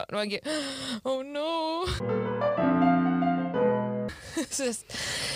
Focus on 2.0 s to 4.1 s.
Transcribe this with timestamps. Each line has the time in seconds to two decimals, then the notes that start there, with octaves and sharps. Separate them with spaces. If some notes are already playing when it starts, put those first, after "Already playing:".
Already playing: A#2 G3 B3
2.09 A4
2.25 B4
2.41 D5
2.57 F2 D3 F3 E5
2.82 F5
3.06 F#5
3.22 F5
3.38 C5
3.54 B2 G#3 B3 B4